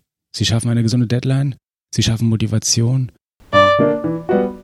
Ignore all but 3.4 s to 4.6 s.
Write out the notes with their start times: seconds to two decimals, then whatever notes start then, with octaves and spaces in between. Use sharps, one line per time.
3.53 G2 D5
3.78 D3 A#3 D4
4.04 E3
4.29 G3 B3 F#4